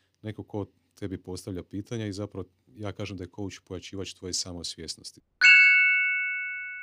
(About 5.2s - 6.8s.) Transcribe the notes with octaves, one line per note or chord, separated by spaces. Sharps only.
F#6 G#6 C#7 E7 F7